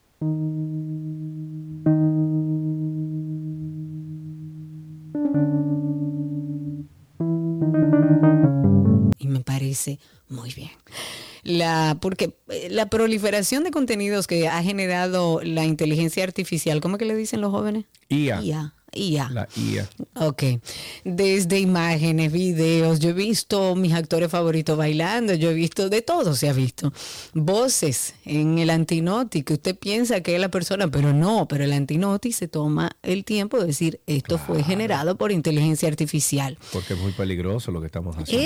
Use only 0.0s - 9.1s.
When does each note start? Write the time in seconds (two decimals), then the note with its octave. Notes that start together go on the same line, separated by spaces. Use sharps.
0.21 D#3 D#4
1.86 D#3 D#4
5.15 D4
5.25 C#4
5.34 D3 D4
7.20 E3 E4
7.61 D#3 D#4
7.74 D#4
7.82 D3 D4
7.93 D4
8.03 D#3 D#4
8.23 D#3 D#4
8.43 C#3 C#4
8.64 G2 G3
8.85 A2 A3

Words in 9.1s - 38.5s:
Y me parece muy bien. La, porque eh, la proliferación de contenidos que ha generado la inteligencia artificial, ¿cómo que le dicen los jóvenes? IA. IA. IA. La IA. Ok. Desde imágenes, videos, yo he visto mis actores favoritos bailando, yo he visto de todo, se ha visto. Voces en el antinoti, que usted piensa que es la persona, pero no, pero el antinoti se toma el tiempo de decir, esto fue generado por inteligencia artificial. Porque es muy peligroso lo que estamos haciendo.